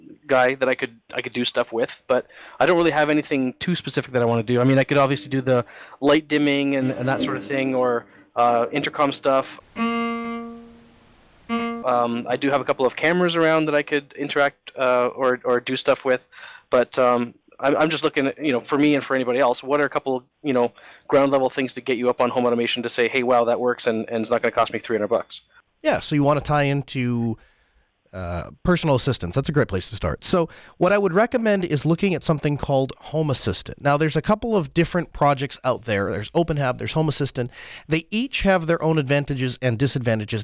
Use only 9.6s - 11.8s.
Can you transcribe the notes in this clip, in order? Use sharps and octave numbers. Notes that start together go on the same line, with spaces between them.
A#3
A#3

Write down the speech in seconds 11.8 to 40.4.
Um, I do have a couple of cameras around that I could interact uh, or or do stuff with, but um, I'm, I'm just looking at you know for me and for anybody else, what are a couple you know ground level things to get you up on home automation to say, hey, wow, that works, and, and it's not going to cost me 300 bucks. Yeah, so you want to tie into uh, personal assistance. That's a great place to start. So, what I would recommend is looking at something called Home Assistant. Now, there's a couple of different projects out there. There's OpenHab, there's Home Assistant. They each have their own advantages and disadvantages.